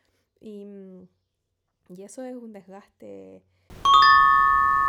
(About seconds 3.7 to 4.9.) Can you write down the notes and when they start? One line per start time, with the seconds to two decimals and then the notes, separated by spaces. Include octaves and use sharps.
3.85 C#6
3.94 D#6
4.02 A6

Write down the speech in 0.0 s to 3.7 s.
Y, mm, y eso es un desgaste